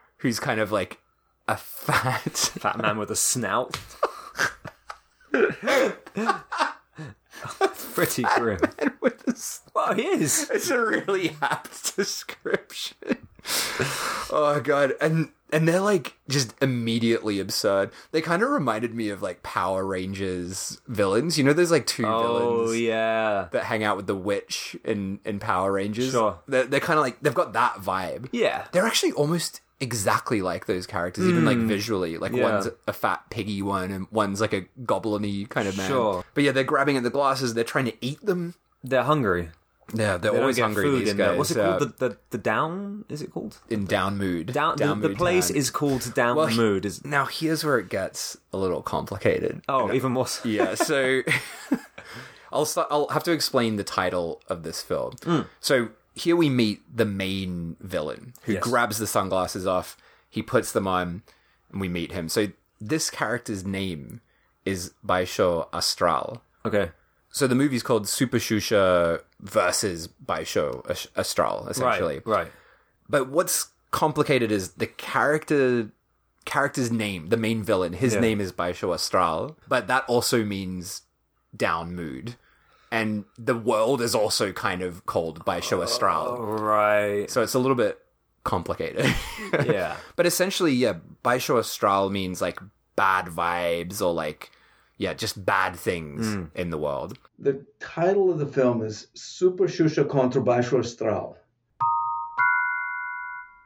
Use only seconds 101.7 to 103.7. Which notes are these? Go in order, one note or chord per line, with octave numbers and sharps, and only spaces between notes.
A#5 C6 D#6
B5 C#6 F6 F#6 C7